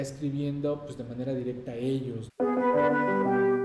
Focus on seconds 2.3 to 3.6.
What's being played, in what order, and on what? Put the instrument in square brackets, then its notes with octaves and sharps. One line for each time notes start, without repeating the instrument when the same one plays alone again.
[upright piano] B3 [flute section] G#4
[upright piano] B3 [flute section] B4
[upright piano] D3 [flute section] B4 D5
[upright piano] B3 [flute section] B4
[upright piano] G3
[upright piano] B2 [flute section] G4